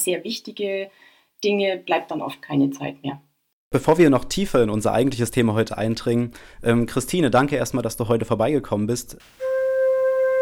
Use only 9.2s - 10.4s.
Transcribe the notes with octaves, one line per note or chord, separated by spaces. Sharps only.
C5